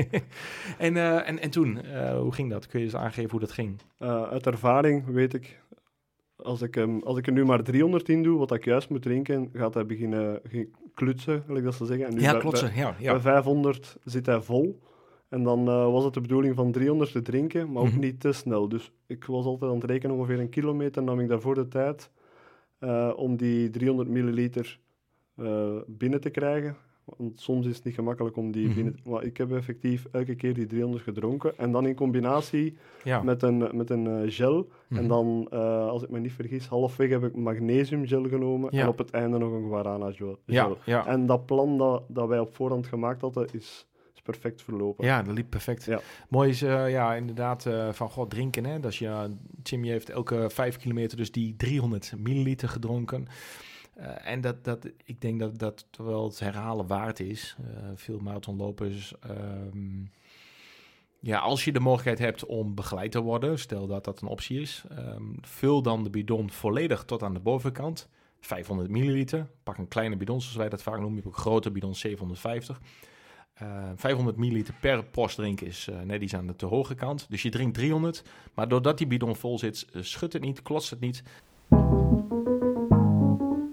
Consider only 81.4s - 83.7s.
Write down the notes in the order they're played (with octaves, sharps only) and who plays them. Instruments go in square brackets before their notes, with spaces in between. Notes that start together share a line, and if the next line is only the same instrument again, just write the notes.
[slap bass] C#2 C3 E3 [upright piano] G#3
[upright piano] G3
G#3
A#3
B3
B3
A#3
[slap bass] G#2 D#3 G#3 [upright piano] A#3
[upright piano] C#4
C#4
D4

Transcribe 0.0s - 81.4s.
en, eh, en, en toen, eh, hoe ging dat? Kun je eens aangeven hoe dat ging? Uh, uit ervaring weet ik, als ik, um, als ik er nu maar 310 doe, wat ik juist moet drinken, gaat hij beginnen klutsen, gelijk dat ze zeggen. En nu ja, bij, klotsen, bij, ja, ja. Bij 500 zit hij vol. En dan was het de bedoeling van 300 te drinken, maar ook Mhm. niet te snel. Dus ik was altijd aan het rekenen, ongeveer een kilometer nam ik daarvoor de tijd om die 300 milliliter binnen te krijgen. Want soms is het niet gemakkelijk om die Mhm. binnen... Maar ik heb effectief elke keer die 300 gedronken. En dan in combinatie ja. met een, met een uh, gel. Mhm. En dan, uh, als ik me niet vergis, halfweg heb ik magnesiumgel genomen. Ja. En op het einde nog een guarana gel. ja. En dat plan dat, dat wij op voorhand gemaakt hadden, is, is perfect verlopen. Ja, dat liep perfect. Ja. Mooi is, uh, ja, inderdaad, uh, van god, drinken. Hè? Dat ja, Jimmy heeft elke vijf kilometer dus die 300 milliliter gedronken. Uh, en dat, dat, ik denk dat dat wel het herhalen waard is. Uh, veel marathonlopers. Um, ja, als je de mogelijkheid hebt om begeleid te worden, stel dat dat een optie is, um, vul dan de bidon volledig tot aan de bovenkant. 500 milliliter. Pak een kleine bidon, zoals wij dat vaak noemen. Je hebt ook grote bidon 750. Uh, 500 milliliter per post drinken is uh, net iets aan de te hoge kant. Dus je drinkt 300. Maar doordat die bidon vol zit, uh, schudt het niet, klotst het niet.